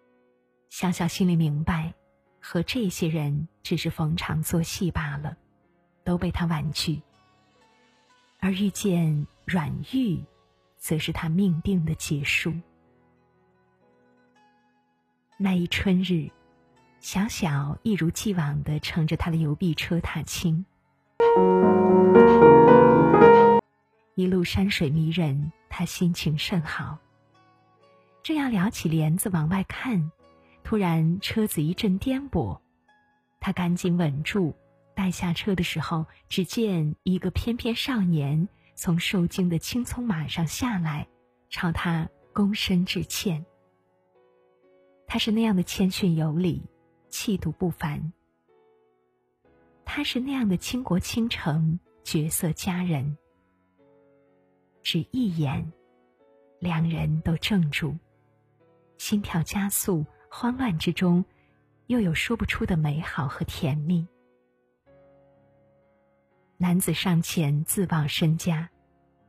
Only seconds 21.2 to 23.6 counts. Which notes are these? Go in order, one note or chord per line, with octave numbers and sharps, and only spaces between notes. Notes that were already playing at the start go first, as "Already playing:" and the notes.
Already playing: A#4
F#3
G#2
F#3
D#2 A#4
C#3 E3 A#4
D#2 B4
C#3 E3
G#4
G#2 A#4